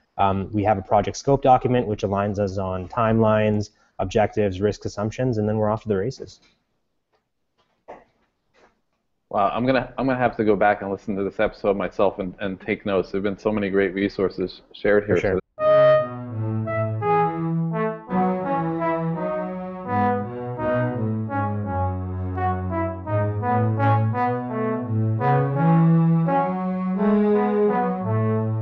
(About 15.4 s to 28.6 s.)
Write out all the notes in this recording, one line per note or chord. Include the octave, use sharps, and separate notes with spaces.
C#3 D#5
B2
A2
A2 E5
E3 G#4
A3
F#3 B3
E3 C#4
E4
F#3 D#4
G#2 B3
B2
B2 D#4
A2
G#2 C#4
F#2 C#4
F#4
E4
G#2 D#4
A2 B3
A2 C#4
B2 B3
A3
A2
C#3 B3
E3 C#4
F#3 C#4
G#3 A3
B3
F#3 B3
A2 A3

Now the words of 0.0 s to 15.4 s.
Um, we have a project scope document which aligns us on timelines, objectives, risk assumptions, and then we're off to the races. Wow, I'm gonna I'm gonna have to go back and listen to this episode myself and, and take notes. There've been so many great resources shared here sure.